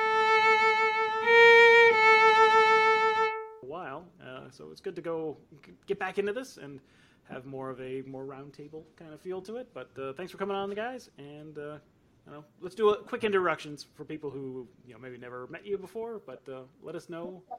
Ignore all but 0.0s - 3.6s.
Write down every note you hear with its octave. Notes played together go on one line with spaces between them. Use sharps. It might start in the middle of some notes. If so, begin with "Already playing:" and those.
Already playing: A4
A#4
A4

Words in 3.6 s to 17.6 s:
while, uh, so it's good to go get back into this and have more of a more roundtable kind of feel to it. But uh, thanks for coming on, the guys, and uh, you know, let's do a quick introductions for people who you know maybe never met you before, but uh, let us know